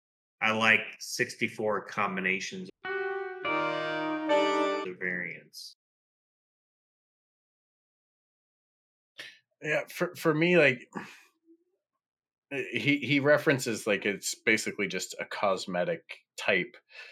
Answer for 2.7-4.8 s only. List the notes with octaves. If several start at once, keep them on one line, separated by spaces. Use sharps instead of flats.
F#4 G4
D#3 D#4 F4 D5
G3 D4 A4 D5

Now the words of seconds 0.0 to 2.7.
I like 64 combinations